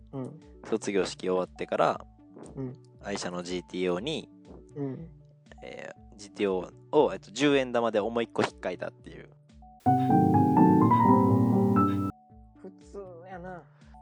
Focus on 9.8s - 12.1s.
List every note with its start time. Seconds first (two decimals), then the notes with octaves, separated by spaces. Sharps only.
9.86 C3 F#5
10.09 D#3 F#3 A3 G5
10.34 C3 G#5
10.57 D#3 F#3 A3 A5
10.81 A#2 C6
10.91 B5
10.99 A#5
11.05 G3 C4 B5
11.28 A#2
11.52 G3 C4
11.75 G2 E6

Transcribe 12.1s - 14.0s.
普通やな。